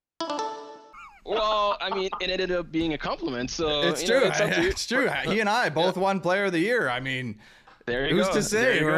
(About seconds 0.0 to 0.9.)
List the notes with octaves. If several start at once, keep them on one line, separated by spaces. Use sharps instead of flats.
E4
D4
A4